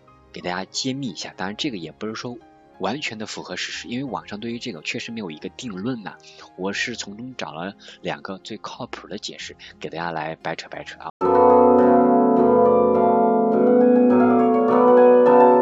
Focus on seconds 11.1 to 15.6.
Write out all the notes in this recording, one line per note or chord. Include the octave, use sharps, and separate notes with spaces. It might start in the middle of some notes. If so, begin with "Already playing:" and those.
F#2 F3 B3 A4
F#4
G#4
C#3 F3 A3
F#2 C#3 F3 B3
D5
C#3 F3 A3 F5
B2 G#3 C#4
F#5
G#5
G#5
A2 F#3 C#4 G#5
F5
D5
C#5
C#5
B2 F#3 B3 D5
F#5
G#5
C#3 F#3 B3 A5
A5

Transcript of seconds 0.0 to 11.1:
给大家揭秘一下。当然，这个也不是说完全的符合事实，因为网上对于这个确实没有一个定论呐。我是从中找了两个最靠谱的解释，给大家来掰扯掰扯啊。